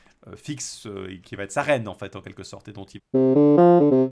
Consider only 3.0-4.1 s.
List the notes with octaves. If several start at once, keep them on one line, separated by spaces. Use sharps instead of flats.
C3
D3
F3
D3
C3